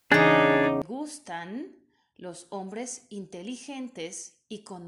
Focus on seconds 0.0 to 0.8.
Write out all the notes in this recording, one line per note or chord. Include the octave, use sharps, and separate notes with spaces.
E2 C#3 D4 D#4 G#4 D6